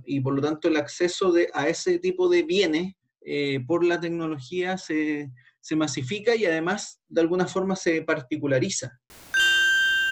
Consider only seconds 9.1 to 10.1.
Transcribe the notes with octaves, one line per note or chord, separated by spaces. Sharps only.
G6 F7 G7